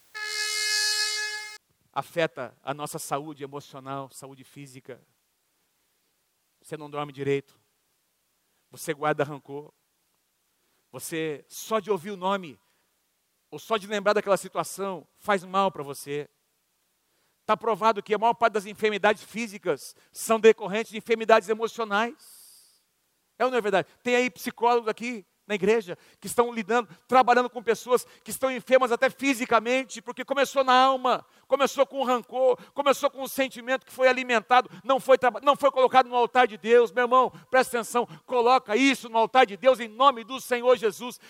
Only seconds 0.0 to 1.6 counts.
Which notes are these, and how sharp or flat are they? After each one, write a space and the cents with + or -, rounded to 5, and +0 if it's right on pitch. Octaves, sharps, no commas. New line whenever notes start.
G#4 +40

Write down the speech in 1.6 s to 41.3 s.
afeta a nossa saúde emocional, saúde física. Você não dorme direito. Você guarda rancor. Você, só de ouvir o nome, ou só de lembrar daquela situação, faz mal para você. Está provado que a maior parte das enfermidades físicas são decorrentes de enfermidades emocionais. É ou não é verdade? Tem aí psicólogos aqui na igreja que estão lidando, trabalhando com pessoas que estão enfermas até fisicamente, porque começou na alma, começou com rancor, começou com um sentimento que foi alimentado, não foi, não foi colocado no altar de Deus. Meu irmão, presta atenção, coloca isso no altar de Deus em nome do Senhor Jesus.